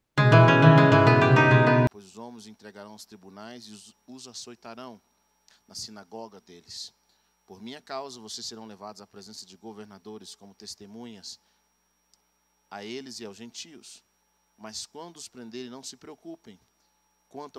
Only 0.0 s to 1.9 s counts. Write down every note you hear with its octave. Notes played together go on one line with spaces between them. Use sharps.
C#3 G#3
B2
A#2 E3
B2
C#4
D#3 E3
C#3 G#3
G#2 E3
B2 B3
G4
C#3
D#4
B2 G#3
B3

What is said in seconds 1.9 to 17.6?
pois os homens entregarão aos tribunais e os, os açoitarão na sinagoga deles. Por minha causa, vocês serão levados à presença de governadores como testemunhas a eles e aos gentios. Mas quando os prenderem, não se preocupem quanto